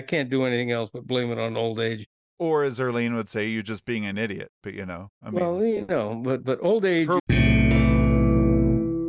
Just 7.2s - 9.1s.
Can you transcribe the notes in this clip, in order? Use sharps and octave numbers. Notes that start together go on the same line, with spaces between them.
B1 A2 C3
E3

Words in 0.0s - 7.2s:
I can't do anything else but blame it on old age. Or as Erlene would say, you just being an idiot. But you know, I mean, well, you know, but but old age. her